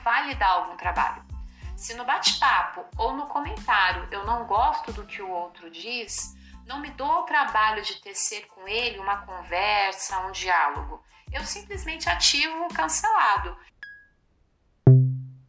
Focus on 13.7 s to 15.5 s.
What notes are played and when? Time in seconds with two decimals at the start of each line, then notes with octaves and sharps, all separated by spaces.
13.83 G#6
14.87 C3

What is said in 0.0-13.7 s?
vai lhe dar algum trabalho. Se no bate-papo ou no comentário eu não gosto do que o outro diz, não me dou o trabalho de tecer com ele uma conversa, um diálogo. Eu simplesmente ativo o cancelado.